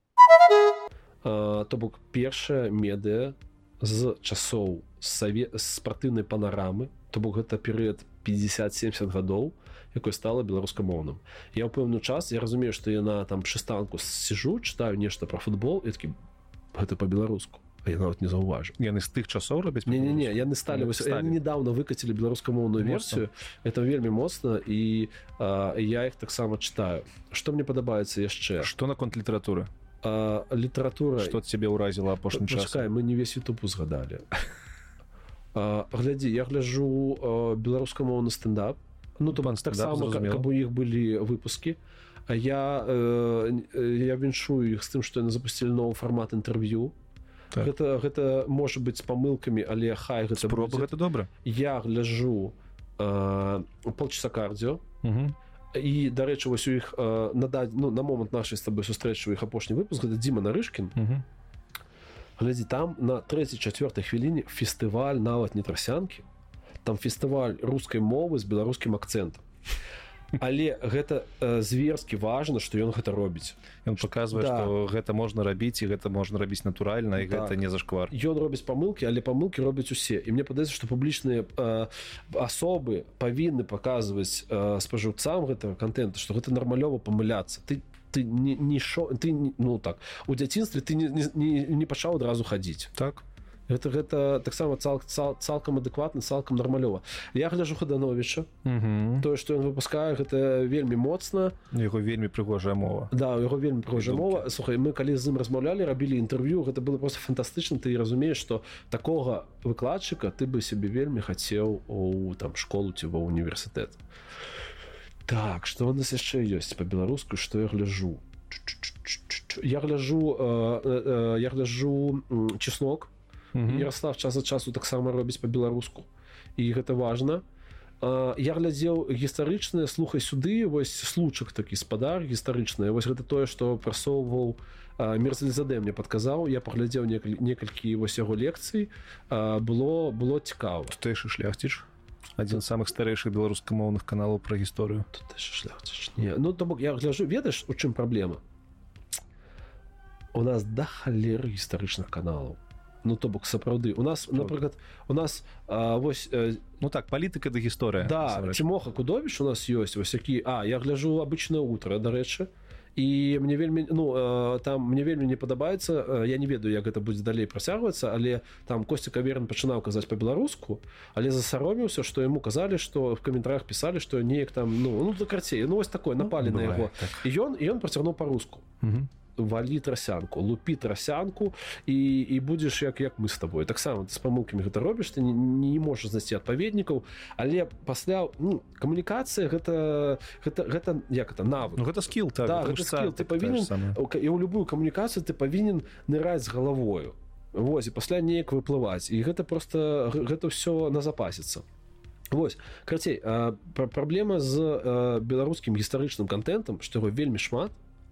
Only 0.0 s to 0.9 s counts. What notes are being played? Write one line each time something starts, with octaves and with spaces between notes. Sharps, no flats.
B5
E5
F5
G#4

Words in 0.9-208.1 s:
Э, то бок першая медыа з часоў саве спартыўнай панарамы то бок гэта перыяд 50-70 гадоў якой стала беларускамоўным. Я ў пэўны час я разумею што яна там прыстанку сижу читаю нешта про футбол і такі гэта по-беларуску я нават не заўважу. Яны з тых часоў робяць не, не, не яны сталі. недавно выкацілі беларускамоўную версію. Это вельмі моцна і а, я их таксама читаю что мне падабаецца яшчэ? Что наконт літаратуры? Літаратура что тебе ўразіла апошні чакай мы не весь ютубу згадалі глядзі я гляжу беларускамоўны стендап. Ну то таксама каб у іх былі выпуски я я віншую іх з тым што яны запусцілі новы фармат інтэрв'ю. Так. гэта гэта можа быць з памылкамі але хай гэта спробы гэта добра? Я гляжу полчаса кардіо угу і дарэчы вось у іх надаць ну на момант нашай з табой сустрэчу іх апошні выпуск гэта Дзіма нарышкін глядзі там на 34 хвіліне фестываль нават не трасянкі там фестываль рускай мовы з беларускім акцэнтам. Але гэта э, зверскі важна што ён гэта робіць. Ён показвае да. што гэта можна рабіць і гэта можна рабіць натуральна і так. гэта не зашквар. Ён робіць памылки але памылки робяць усе. І мне падаецца што публічныя э, асобы павінны паказваць э, спажыўцам гэтага контента што гэта нармалёва памыляцца. Ты ты не, не шо ты ну так у дзяцінстве ты не, не, не пачаў адразу хадзіць так. Гэта гэта таксама цал, цал, цалкам адэкватна цалкам нармалёва я гляжу хадановича. Тое што ён выпускае гэта вельмі моцна яго вельмі прыгожая мова да яго вельмі прыгожая мова слухай мы калі з ім размаўлялі рабілі інтэрв'ю гэта было просто фантастычна ты разумееш што такога выкладчыка ты бы сябе вельмі хацеў у там школу ці ва універсітэт так что у нас яшчэ ёсць па-беларуску што я гляжу? Я гляжу э, э, я гляжу чеснок Ярослав час ад часу таксама робіць по-беларуску і гэта важна я глядзеў гістарычныя слухай сюды вось случак такі спадар гістарычныя вось гэта тое што прасоўваў мерзлізаде мне падказаў. Я паглядзеў некалькі вось яго лекцый. Было было цікава. Тутэйшы шляхціч адзін з самых старэйшых беларускамоўных каналаў пра гісторыю ну то бок я гляжу ведаеш у чым праблема у нас да халеры гістарычных каналаў ну то бок сапраўды. У нас напрыклад у нас а, вось э, ну так палітыка да гісторыя да чымоха кудовіш у нас ёсць вось які А я гляжу обычное утро дарэчы і мне вельмі ну э, там мне вельмі не падабаецца э, я не ведаю як гэта будзе далей працягвацца але там косці каверн пачынаў казаць по-беларуску але засароміўся што яму казалі што в каментарях пісалі што неяк там ну ну за карцей ну вось такое напалі ну, на яго. так. ён і ён працягнуў по-руску валі трасянку лупі трасянку і і будзеш як як мы с тобой. Таксама з памылкамі гэта робіш ты не, не можаш знайсці адпаведнікаў але пасля ну, камунікацыя гэта гэта гэта як это навык. Ну, гэта скилл так, да, гэта скилл, ты павінен і ў любую камунікацыю ты павінен ныраць з галавою Вось і пасля неяк выплываць і гэта просто гэта ўсё на запасіцца Вось крацей праблема з беларускім гістарычным контентам што яго вельмі шмат